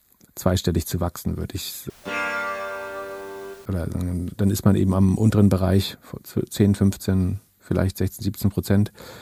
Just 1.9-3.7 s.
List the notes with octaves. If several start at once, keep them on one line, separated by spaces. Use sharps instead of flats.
G2 G3 A#3 D5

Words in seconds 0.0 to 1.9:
zweistellig zu wachsen, würde ich.